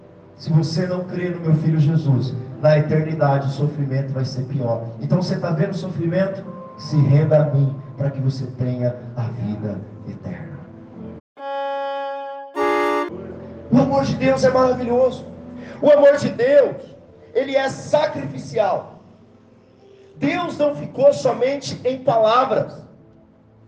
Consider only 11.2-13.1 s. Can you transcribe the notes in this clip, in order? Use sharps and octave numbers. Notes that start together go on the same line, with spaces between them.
C#4
D4 F4 G#4 A#5